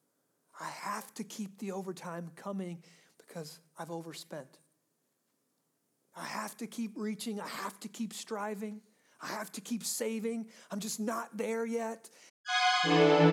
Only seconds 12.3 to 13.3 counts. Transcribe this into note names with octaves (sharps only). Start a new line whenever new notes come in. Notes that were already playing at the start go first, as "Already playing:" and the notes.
F#5 C6 D#6 F#6 G#6
E3 D4 A4